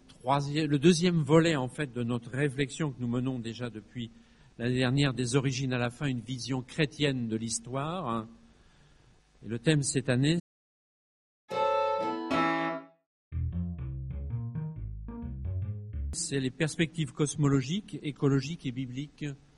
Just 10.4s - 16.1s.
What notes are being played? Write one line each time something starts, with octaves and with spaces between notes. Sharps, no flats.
F#2 F#3 A4 C5
B3 E4
E3 C#4 G4 E5
E1
F2
C2
C#2
A#2
D#3
G#1
A#3
C2
F#2
G#2
C#2